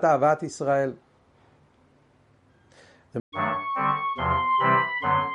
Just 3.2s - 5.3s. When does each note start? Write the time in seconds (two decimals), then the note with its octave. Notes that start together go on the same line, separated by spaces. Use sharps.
3.33 G2 D#3 F#3 A3 D4 C#6
3.75 D3 G3 C4
4.17 E2 C3 F3 C6
4.59 C3 E3 G3 C4 B5
5.02 F#2 D3 F#3 B3 C6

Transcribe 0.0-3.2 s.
אהבת ישראל. זה